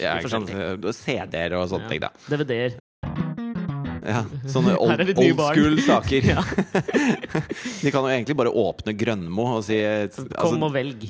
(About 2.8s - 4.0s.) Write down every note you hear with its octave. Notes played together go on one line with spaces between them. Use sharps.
F#1 D#2
D#3 F#3 B3
A#3
F3 G#3
C#3
E2 G2 B2 B3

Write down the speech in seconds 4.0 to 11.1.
Ja, sånne old, old school saker. Ja. De kan jo egentlig bare åpne Grønmo og si altså, Kom og velg.